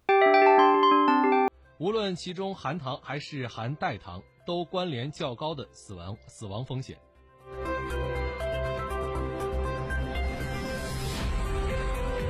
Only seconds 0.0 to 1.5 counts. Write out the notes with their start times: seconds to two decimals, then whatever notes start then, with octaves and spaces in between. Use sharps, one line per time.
0.09 G4 G5
0.22 E5
0.26 D4
0.34 G5
0.42 G4 A5
0.58 D4 C6
0.74 G4
0.83 C6
0.91 D4
1.08 C4 A5
1.24 G4
1.32 G5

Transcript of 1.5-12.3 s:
无论其中含糖还是含代糖，都关联较高的死亡死亡风险。